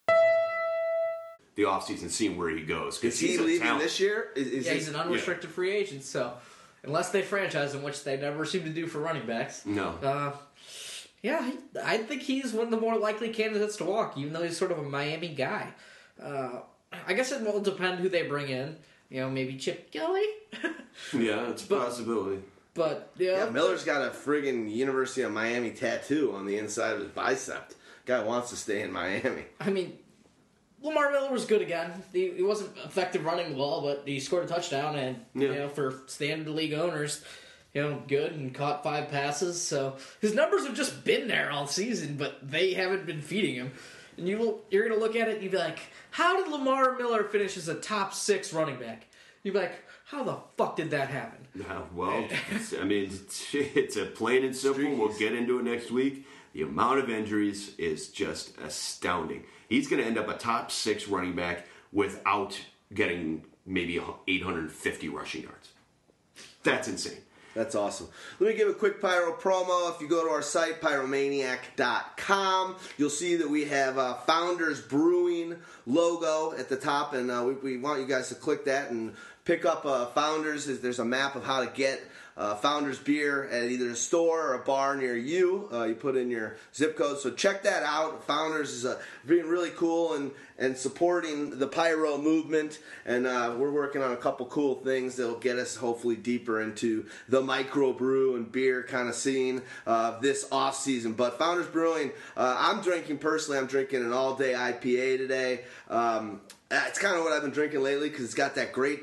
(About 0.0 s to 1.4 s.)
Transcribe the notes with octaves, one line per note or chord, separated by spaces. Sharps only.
E5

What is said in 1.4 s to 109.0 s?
the offseason, seeing where he goes. is he he's leaving talent. this year? Is, is Yeah, he's an unrestricted free agent, so unless they franchise him, which they never seem to do for running backs. No. Uh, yeah, I think he's one of the more likely candidates to walk, even though he's sort of a Miami guy. Uh, I guess it will depend who they bring in. You know, maybe Chip Kelly. yeah, it's a possibility. but yeah, yeah, Miller's got a friggin' University of Miami tattoo on the inside of his bicep. Guy wants to stay in Miami. I mean, Lamar Miller was good again. He, he wasn't effective running the ball, but he scored a touchdown, and you know, for standard league owners, you know, good and caught five passes. So his numbers have just been there all season, but they haven't been feeding him. And you will, you're going to look at it and you'd be like, how did Lamar Miller finish as a top six running back? You'd be like, how the fuck did that happen? Yeah, well, it's- I mean, it's, it's a plain and simple. We'll get into it next week. The amount of injuries is just astounding. He's going to end up a top six running back without getting maybe 850 rushing yards. That's insane. That's awesome. Let me give a quick Pyro promo. If you go to our site, pyromaniac.com, you'll see that we have a Founders Brewing logo at the top, and uh, we, we want you guys to click that and pick up uh, Founders. There's a map of how to get uh, Founders beer at either a store or a bar near you. Uh, you put in your zip code, so check that out. Founders is uh, being really cool and and supporting the pyro movement, and uh, we're working on a couple cool things that'll get us hopefully deeper into the microbrew and beer kind of scene uh, this off season. But Founders Brewing, uh, I'm drinking personally. I'm drinking an all day IPA today. Um, uh, it's kind of what I've been drinking lately because it's got that great